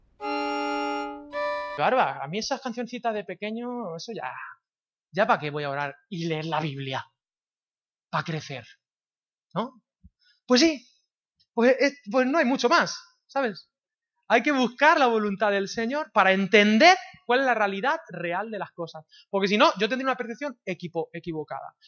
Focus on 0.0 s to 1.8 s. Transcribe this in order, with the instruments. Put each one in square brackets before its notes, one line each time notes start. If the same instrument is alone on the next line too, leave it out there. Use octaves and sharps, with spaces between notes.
[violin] D4 F6 [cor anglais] G#4
[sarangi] D5 [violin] B5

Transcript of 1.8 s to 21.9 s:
barba. A mí esas cancioncitas de pequeño, eso ya... ¿Ya para qué voy a orar y leer la Biblia? Para crecer. ¿no? Pues sí, pues, pues no hay mucho más, ¿sabes? Hay que buscar la voluntad del Señor para entender cuál es la realidad real de las cosas. Porque si no, yo tendré una percepción equivocada